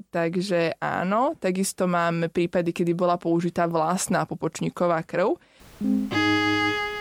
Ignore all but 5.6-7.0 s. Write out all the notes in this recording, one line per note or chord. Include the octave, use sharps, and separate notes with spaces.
G#3 C4
G#2 D#4 G#4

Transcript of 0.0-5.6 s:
takže áno. Takisto máme prípady, kedy bola použitá vlastná popočníková krv